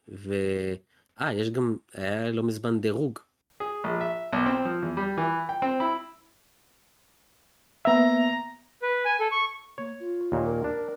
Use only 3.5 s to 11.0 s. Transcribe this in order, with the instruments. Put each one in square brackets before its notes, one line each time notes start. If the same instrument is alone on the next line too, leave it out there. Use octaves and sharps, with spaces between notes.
[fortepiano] G#4
A#1
E5
B1
C4
F3
E2
G3
E3
G5
C4
E4
[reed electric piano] A#3 B3 E5 [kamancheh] A#5
[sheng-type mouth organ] B4
G#5
A4
C#6
[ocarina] A#3 [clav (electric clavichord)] C#5
[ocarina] F4
[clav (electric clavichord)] D#2 A#2
[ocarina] A#4
[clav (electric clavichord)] D4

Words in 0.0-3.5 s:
ו... אה, יש גם, היה לא מזמן דירוג